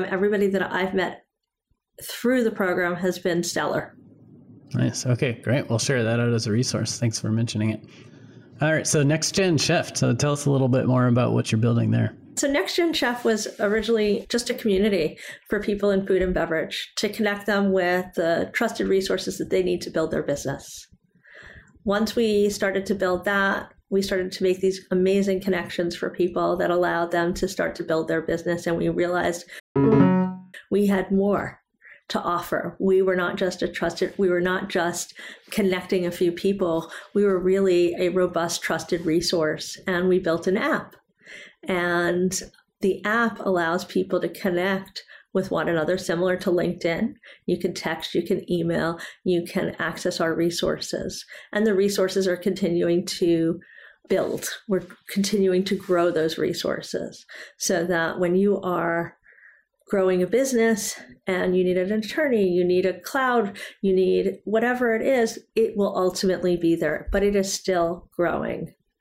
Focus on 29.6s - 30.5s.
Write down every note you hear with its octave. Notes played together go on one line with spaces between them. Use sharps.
C#3
A3
C#3
F#3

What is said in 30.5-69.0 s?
we had more to offer. We were not just a trusted, we were not just connecting a few people. We were really a robust, trusted resource. And we built an app. And the app allows people to connect with one another, similar to LinkedIn. You can text, you can email, you can access our resources. And the resources are continuing to build. We're continuing to grow those resources so that when you are growing a business and you need an attorney, you need a cloud, you need whatever it is, it will ultimately be there, but it is still growing.